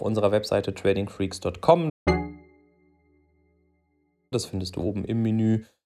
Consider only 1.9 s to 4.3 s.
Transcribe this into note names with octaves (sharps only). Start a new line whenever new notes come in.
D#2 F3 D4 F#4 G#4 C7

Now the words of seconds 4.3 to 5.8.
Das findest du oben im Menü.